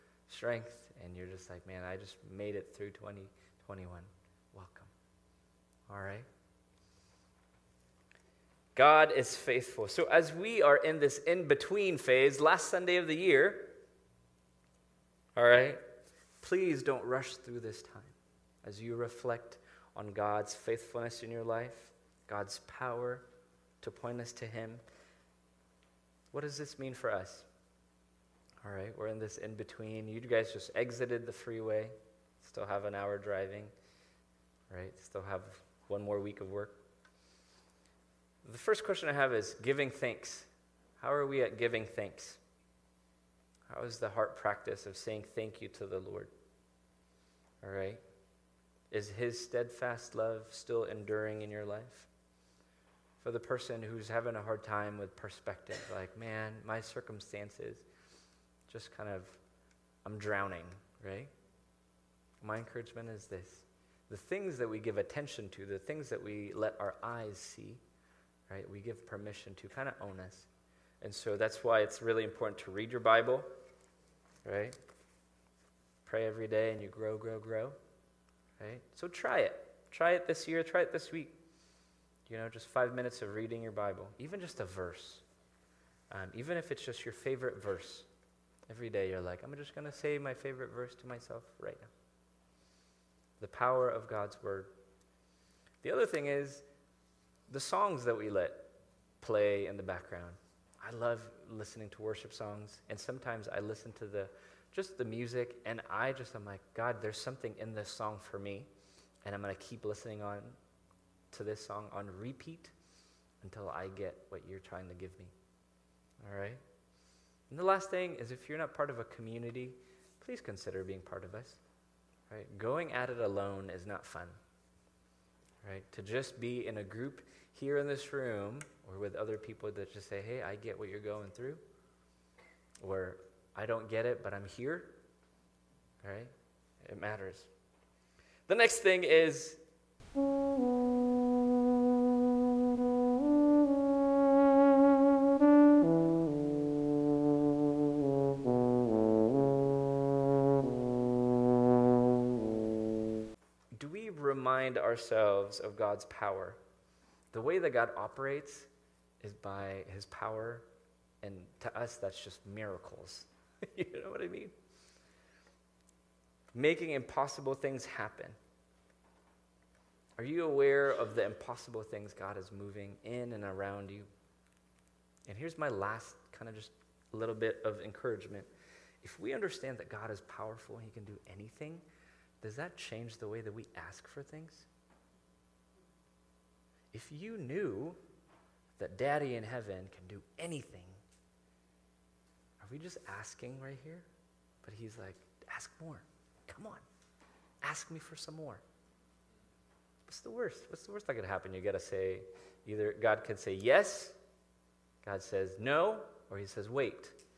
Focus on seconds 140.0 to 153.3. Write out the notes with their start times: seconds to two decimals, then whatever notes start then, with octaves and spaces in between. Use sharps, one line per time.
140.16 C#4
140.59 B3
142.77 B3
143.22 D4
143.65 C#4
145.40 D4
145.83 E3
146.27 D3
148.02 C#3
148.45 B2
148.88 A2
149.32 C#3
150.63 B2
152.38 A2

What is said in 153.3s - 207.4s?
do we remind ourselves of God's power? The way that God operates is by his power and to us, that's just miracles. you know what I mean? Making impossible things happen. Are you aware of the impossible things God is moving in and around you? And here's my last kind of just little bit of encouragement. If we understand that God is powerful and He can do anything, does that change the way that we ask for things? If you knew that Daddy in heaven can do anything, are we just asking right here? But he's like, ask more. Come on. Ask me for some more. What's the worst? What's the worst that could happen? You got to say either God can say yes, God says no, or he says wait.